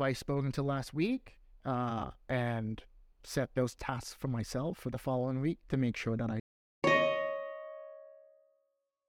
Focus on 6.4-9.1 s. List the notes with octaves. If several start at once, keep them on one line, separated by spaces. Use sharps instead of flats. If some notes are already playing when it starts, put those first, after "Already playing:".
C#5 D#5